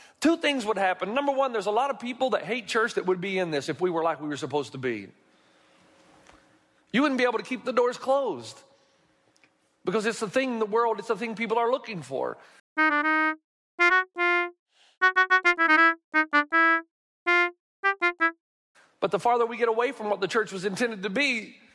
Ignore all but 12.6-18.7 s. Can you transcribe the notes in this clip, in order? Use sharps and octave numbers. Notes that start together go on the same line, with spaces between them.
D#4
D4
D#4
F4
F#4
F4
F#4
F#4
F#4
F4
E4
D#4
E4
D#4
D4
E4
F4
G4
F4
E4